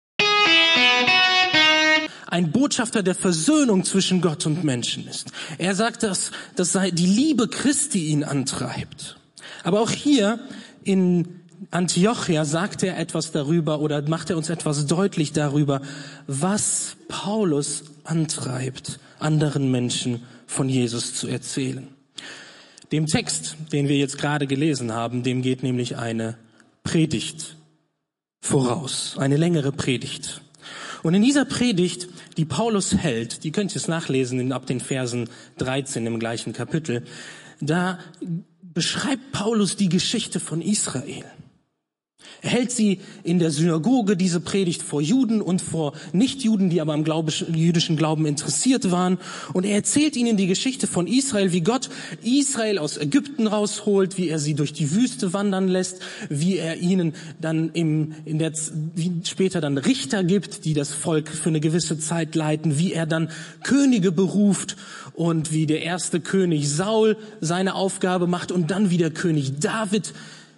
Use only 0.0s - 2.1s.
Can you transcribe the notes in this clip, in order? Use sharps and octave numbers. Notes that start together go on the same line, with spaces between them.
G#4
E4
B3
F#4
D#4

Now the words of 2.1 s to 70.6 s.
ein Botschafter der Versöhnung zwischen Gott und Menschen ist. Er sagt, dass, dass die Liebe Christi ihn antreibt. Aber auch hier in Antiochia sagt er etwas darüber oder macht er uns etwas deutlich darüber, was Paulus antreibt, anderen Menschen von Jesus zu erzählen. Dem Text, den wir jetzt gerade gelesen haben, dem geht nämlich eine Predigt voraus, eine längere Predigt. Und in dieser Predigt, die Paulus hält, die könnt ihr es nachlesen ab den Versen 13 im gleichen Kapitel, da beschreibt Paulus die Geschichte von Israel. Er hält sie in der Synagoge, diese Predigt vor Juden und vor Nichtjuden, die aber am jüdischen Glauben interessiert waren. Und er erzählt ihnen die Geschichte von Israel, wie Gott Israel aus Ägypten rausholt, wie er sie durch die Wüste wandern lässt, wie er ihnen dann im, in der, später dann Richter gibt, die das Volk für eine gewisse Zeit leiten, wie er dann Könige beruft und wie der erste König Saul seine Aufgabe macht und dann wie der König David